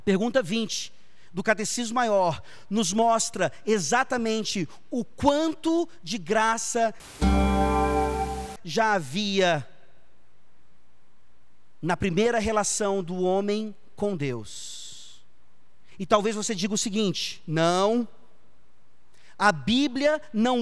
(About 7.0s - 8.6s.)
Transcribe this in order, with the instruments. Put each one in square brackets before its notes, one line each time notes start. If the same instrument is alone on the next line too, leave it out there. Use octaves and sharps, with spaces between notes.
[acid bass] C2 [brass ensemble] D3 [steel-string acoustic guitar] G3 A3 [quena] G5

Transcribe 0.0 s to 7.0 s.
pergunta 20 do Catecismo Maior nos mostra exatamente o quanto de graça